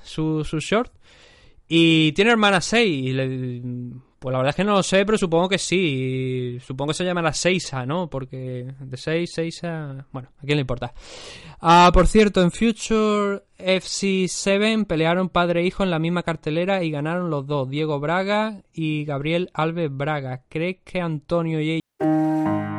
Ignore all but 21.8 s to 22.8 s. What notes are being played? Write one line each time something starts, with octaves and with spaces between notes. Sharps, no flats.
D#3 D#4 G4
G#2